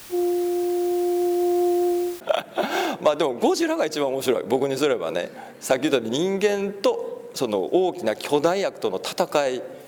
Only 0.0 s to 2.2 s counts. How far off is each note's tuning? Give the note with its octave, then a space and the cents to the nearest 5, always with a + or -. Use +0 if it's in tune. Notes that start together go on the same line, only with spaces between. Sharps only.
F4 +15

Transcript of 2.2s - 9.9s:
まあでもゴジラが一番面白い。僕にすればねさっき言ったように人間とその大きな巨大悪との戦い